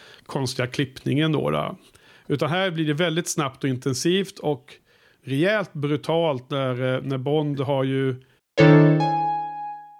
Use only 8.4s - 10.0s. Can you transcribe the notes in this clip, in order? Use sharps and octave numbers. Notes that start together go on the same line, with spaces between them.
D#3 D4 E4 A4 C5 C#5
G#5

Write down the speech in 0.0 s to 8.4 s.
konstiga klippningen då. Där. Utan här blir det väldigt snabbt och intensivt och rejält brutalt när, eh, när Bond har ju